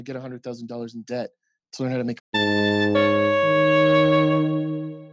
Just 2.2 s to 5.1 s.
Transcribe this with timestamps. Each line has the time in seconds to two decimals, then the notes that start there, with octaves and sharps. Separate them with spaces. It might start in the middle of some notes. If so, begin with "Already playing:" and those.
2.34 G#2 A5
2.96 C#5
3.44 D#3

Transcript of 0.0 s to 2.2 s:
get a hundred thousand dollars in debt to learn how to make